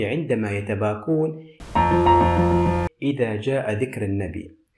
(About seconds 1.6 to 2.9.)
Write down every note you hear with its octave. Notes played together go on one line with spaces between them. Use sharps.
F2 A#5
F3
F2 A#5
F2
F3
F3
F3